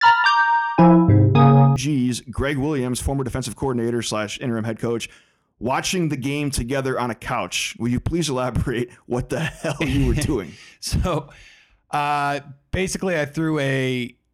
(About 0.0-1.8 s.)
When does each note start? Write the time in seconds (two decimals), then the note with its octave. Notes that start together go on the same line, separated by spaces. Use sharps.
0.01 A#5 B5 F6 A6
0.24 A#5 D6 G6
0.78 F3 E4 G#5
1.08 G#2 C3
1.35 C#3 A#3 G#5 D#6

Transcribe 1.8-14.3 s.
G's, Gregg Williams, former defensive coordinator slash interim head coach, watching the game together on a couch. Will you please elaborate what the hell you were doing? So, uh, basically, I threw a